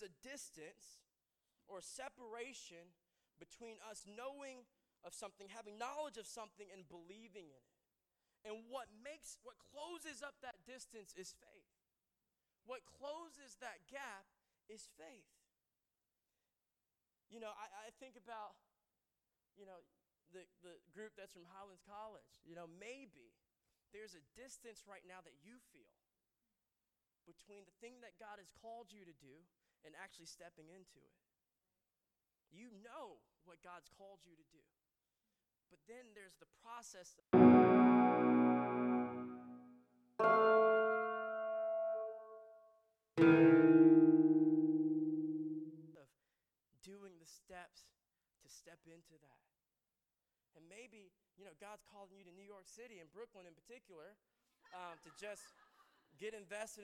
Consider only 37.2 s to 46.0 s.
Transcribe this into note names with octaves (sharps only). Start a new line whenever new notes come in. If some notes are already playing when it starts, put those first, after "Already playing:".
B2 F#3 G#3 B3 D#4 F#4
A3 F5
D#3 E3